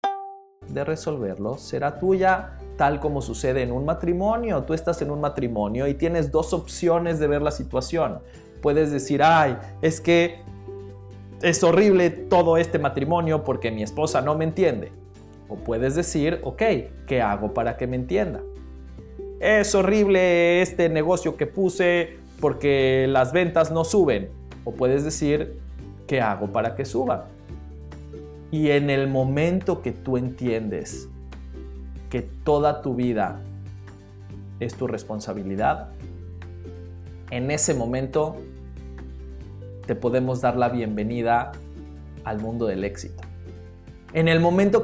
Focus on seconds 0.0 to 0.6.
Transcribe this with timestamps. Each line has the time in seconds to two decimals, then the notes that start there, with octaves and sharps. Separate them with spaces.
0.04 G4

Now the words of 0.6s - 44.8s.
de resolverlo será tuya, tal como sucede en un matrimonio. Tú estás en un matrimonio y tienes dos opciones de ver la situación. Puedes decir, ay, es que es horrible todo este matrimonio porque mi esposa no me entiende o puedes decir, ok, ¿qué hago para que me entienda? Es horrible este negocio que puse porque las ventas no suben. O puedes decir, ¿qué hago para que suba? Y en el momento que tú entiendes que toda tu vida es tu responsabilidad, en ese momento te podemos dar la bienvenida al mundo del éxito. En el momento